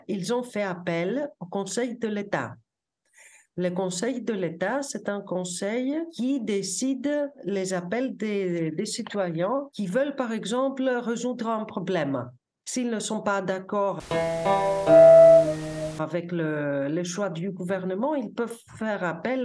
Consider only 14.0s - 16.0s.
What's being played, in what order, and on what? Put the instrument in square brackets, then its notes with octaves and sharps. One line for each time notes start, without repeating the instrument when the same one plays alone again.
[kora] E3
[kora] G3 [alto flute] D5
[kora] D#3 [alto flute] E5
[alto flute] D#5